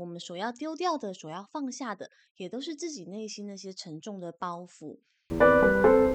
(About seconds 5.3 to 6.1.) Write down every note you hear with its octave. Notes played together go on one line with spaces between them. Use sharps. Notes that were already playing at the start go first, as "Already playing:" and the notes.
Already playing: E2
C4 B4 D5
G3 B4
C4 A4 C5